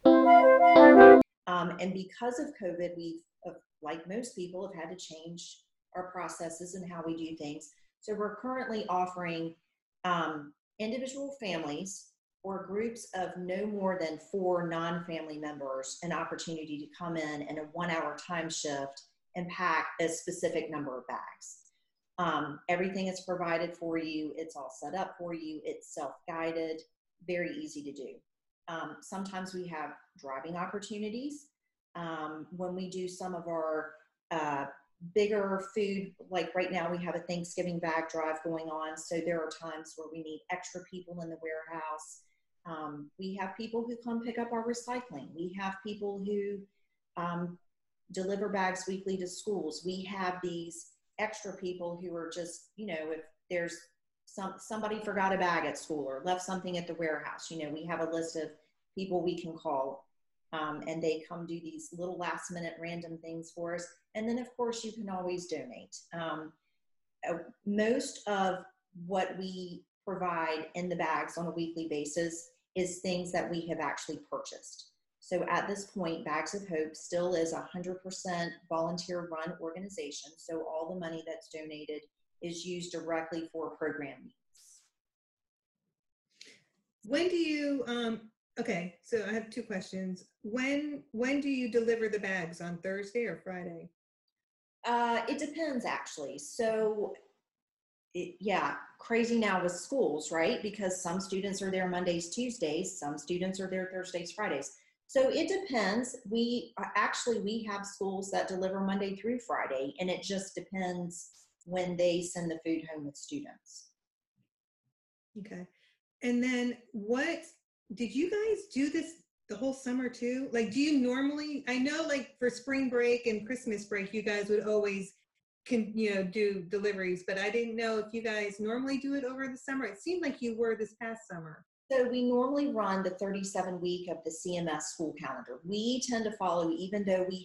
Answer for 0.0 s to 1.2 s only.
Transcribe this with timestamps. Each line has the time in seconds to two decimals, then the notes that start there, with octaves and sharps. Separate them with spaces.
0.05 C4 E4 C5
0.24 F5 B5
0.41 C5
0.59 F5 B5
0.76 C4 D4 E4
0.94 G4 B4 F5
1.01 C4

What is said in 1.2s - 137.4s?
Um, and because of COVID, we've, like most people, have had to change our processes and how we do things. So we're currently offering um, individual families or groups of no more than four non-family members an opportunity to come in in a one-hour time shift and pack a specific number of bags. Um, everything is provided for you. It's all set up for you. It's self-guided, very easy to do. Um, sometimes we have driving opportunities. Um, when we do some of our uh, bigger food, like right now we have a Thanksgiving bag drive going on. So there are times where we need extra people in the warehouse. Um, we have people who come pick up our recycling. We have people who um, deliver bags weekly to schools. We have these extra people who are just, you know, if there's some somebody forgot a bag at school or left something at the warehouse, you know, we have a list of people we can call um, and they come do these little last minute random things for us. And then, of course, you can always donate. Um, uh, most of what we provide in the bags on a weekly basis is things that we have actually purchased. So at this point, Bags of Hope still is a 100% volunteer run organization. So all the money that's donated is used directly for program needs. When do you, um, okay, so I have two questions. When, when do you deliver the bags? On Thursday or Friday? Uh, it depends actually. So it, yeah, crazy now with schools, right? Because some students are there Mondays, Tuesdays, some students are there Thursdays, Fridays. So it depends. We uh, actually we have schools that deliver Monday through Friday, and it just depends when they send the food home with students. Okay. And then what did you guys do this the whole summer too? Like, do you normally? I know, like for spring break and Christmas break, you guys would always can you know do deliveries but i didn't know if you guys normally do it over the summer it seemed like you were this past summer so we normally run the 37 week of the cms school calendar we tend to follow even though we